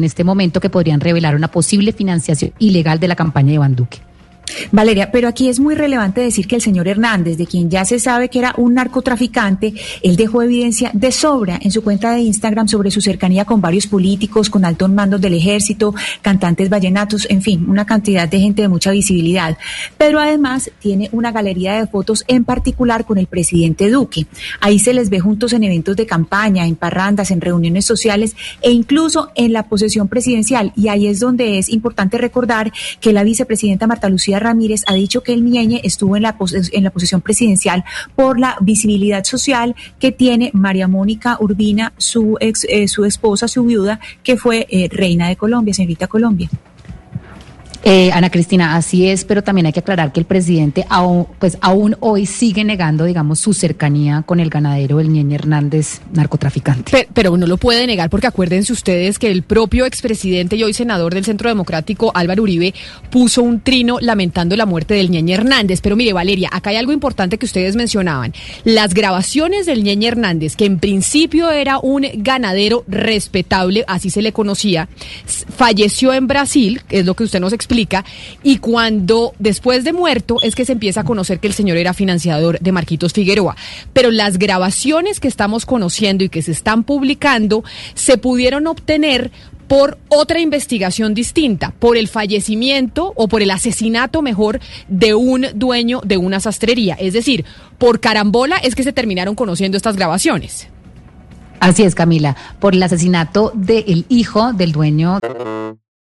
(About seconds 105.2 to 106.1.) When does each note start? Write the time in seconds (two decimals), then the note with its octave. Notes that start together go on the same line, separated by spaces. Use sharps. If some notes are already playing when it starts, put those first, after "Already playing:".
105.23 A#2
105.28 C3
105.34 A#2
105.39 B2
105.44 A2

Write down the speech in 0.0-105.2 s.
en este momento que podrían revelar una posible financiación ilegal de la campaña de Iván Duque. Valeria, pero aquí es muy relevante decir que el señor Hernández, de quien ya se sabe que era un narcotraficante, él dejó evidencia de sobra en su cuenta de Instagram sobre su cercanía con varios políticos, con altos mandos del ejército, cantantes vallenatos, en fin, una cantidad de gente de mucha visibilidad. Pero además tiene una galería de fotos en particular con el presidente Duque. Ahí se les ve juntos en eventos de campaña, en parrandas, en reuniones sociales e incluso en la posesión presidencial. Y ahí es donde es importante recordar que la vicepresidenta Marta Lucía Ramírez ha dicho que el Ñeñe estuvo en la, en la posesión presidencial por la visibilidad social que tiene María Mónica Urbina, su, ex, eh, su esposa, su viuda, que fue eh, reina de Colombia, señorita Colombia. Eh, Ana Cristina, así es, pero también hay que aclarar que el presidente aún, pues aún hoy sigue negando, digamos, su cercanía con el ganadero, el Ñeñe Hernández, narcotraficante. Pe- Pero no lo puede negar porque acuérdense ustedes que el propio expresidente y hoy senador del Centro Democrático, Álvaro Uribe, puso un trino lamentando la muerte del Ñeñe Hernández. Pero mire, Valeria, acá hay algo importante que ustedes mencionaban. Las grabaciones del Ñeñe Hernández, que en principio era un ganadero respetable, así se le conocía, falleció en Brasil, es lo que usted nos explica, y cuando después de muerto es que se empieza a conocer que el señor era financiador de Marquitos Figueroa. Pero las grabaciones que estamos conociendo y que se están publicando se pudieron obtener por otra investigación distinta, por el fallecimiento o por el asesinato mejor de un dueño de una sastrería. Es decir, por carambola es que se terminaron conociendo estas grabaciones. Así es, Camila, por el asesinato del hijo del dueño